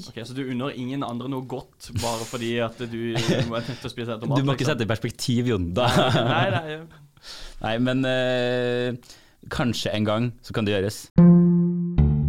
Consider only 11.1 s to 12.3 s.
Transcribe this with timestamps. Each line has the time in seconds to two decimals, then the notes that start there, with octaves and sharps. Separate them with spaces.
11.18 F3
11.98 D2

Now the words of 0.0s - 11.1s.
Ok, Så du unner ingen andre noe godt bare fordi at du må å spise tomat? Du må ikke liksom? sette i perspektiv, Jon. Da. Nei, nei. Nei, men eh, kanskje en gang så kan det gjøres.